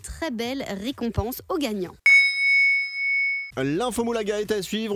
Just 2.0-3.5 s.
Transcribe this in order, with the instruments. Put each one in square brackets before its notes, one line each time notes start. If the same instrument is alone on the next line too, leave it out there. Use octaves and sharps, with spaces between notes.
[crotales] C#7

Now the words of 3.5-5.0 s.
L'info Moulaga est à suivre.